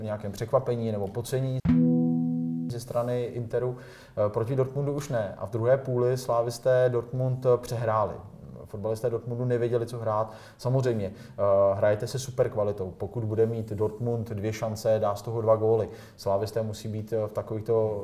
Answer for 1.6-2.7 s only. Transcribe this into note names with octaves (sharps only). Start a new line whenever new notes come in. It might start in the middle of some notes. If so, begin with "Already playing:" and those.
E3 B3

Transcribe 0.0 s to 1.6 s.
nějakém překvapení nebo pocení